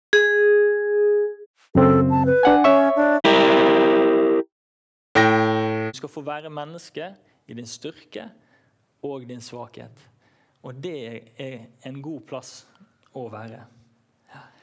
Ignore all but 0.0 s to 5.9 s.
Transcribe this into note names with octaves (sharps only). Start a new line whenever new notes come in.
G#4
F#2 C#3 C4 A4
A5
B4
D4 F#5 G#5
C#4 C#5 E5 C#6
D4
E4 G4 A#4
A2 G5 A#6